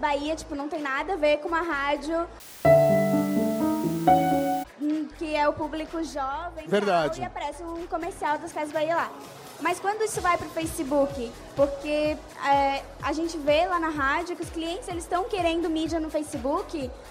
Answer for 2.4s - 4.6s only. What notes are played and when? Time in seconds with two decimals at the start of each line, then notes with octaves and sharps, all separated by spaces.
2.65 D3 E5
2.89 G3
3.13 D4
3.36 A3
3.60 D#4
3.84 E3
4.07 C#4 F#5
4.31 C#4